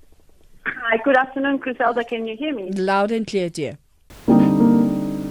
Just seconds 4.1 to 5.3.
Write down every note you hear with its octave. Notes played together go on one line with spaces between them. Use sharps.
D3 G3 A#3 C4 D#4
A#3